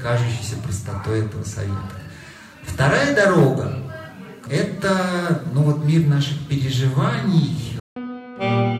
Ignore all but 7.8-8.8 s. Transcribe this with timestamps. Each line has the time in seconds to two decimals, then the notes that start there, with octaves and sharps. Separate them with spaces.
7.96 B3
8.39 A#2 G3 A#3